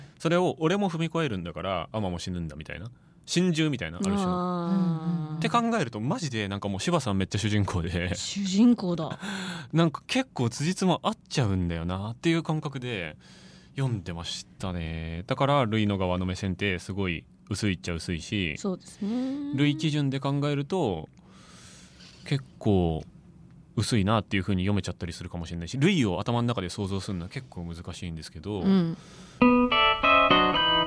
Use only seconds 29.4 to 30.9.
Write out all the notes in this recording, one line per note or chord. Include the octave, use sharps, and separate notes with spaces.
B3
A4 D5 E5
C#4 C5 D#5 E5
F#3 D4 F#4 C5 D#5
E3 D#4 B5 G6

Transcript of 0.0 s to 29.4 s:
それを俺も踏み越えるんだから、アマも死ぬんだみたいな。心中みたいな、ある種の。って考えると、マジでなんかもう柴さんめっちゃ主人公で、主人公だ。なんか結構辻褄合っちゃうんだよなっていう感覚で読んでましたね。だから、ルイの側の目線ってすごい薄いっちゃ薄いしそうですね。類基準で考えると結構薄いなっていう風に読めちゃったりするかもしれないし類を頭の中で想像するのは結構難しいんですけど、うん。